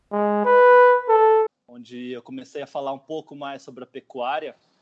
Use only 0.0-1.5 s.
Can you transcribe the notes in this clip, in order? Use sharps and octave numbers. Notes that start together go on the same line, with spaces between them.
G#3
B4
A4